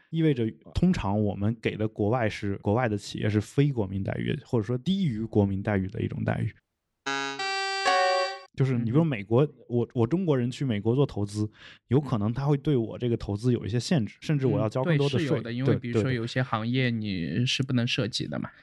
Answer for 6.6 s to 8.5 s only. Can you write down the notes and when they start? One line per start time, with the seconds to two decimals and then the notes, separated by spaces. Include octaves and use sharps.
7.06 C#3
7.39 G4
7.85 F#4 C#5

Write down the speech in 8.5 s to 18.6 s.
就是你比如美国，我我中国人去美国做投资，有可能他会对我这个投资有一些限制，甚至我要交更多的税。的，因为比如说有些行业你是不能涉及的嘛。